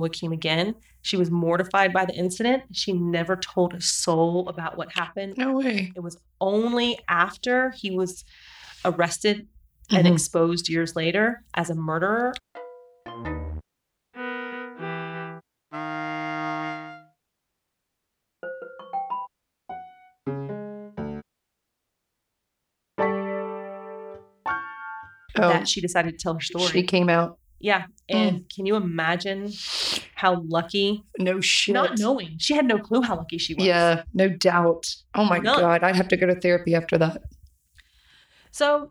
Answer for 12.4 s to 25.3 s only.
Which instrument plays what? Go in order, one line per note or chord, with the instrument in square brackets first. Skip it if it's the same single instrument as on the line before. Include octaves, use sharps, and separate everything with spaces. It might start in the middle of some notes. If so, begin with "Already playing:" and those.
[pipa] B4 F5
[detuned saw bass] A#2 [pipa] F4 C6
[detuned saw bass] D#2 [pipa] D4 D#4 B4
[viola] B3 A#4
E3 G4
[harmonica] D#3 F5
[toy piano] C5
B4
C#6
G5
B5
[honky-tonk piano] F#5
C#3
G#3
D2
[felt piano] G3 A4 D5 A5 C#6 B6
A5 C#6 F6 G6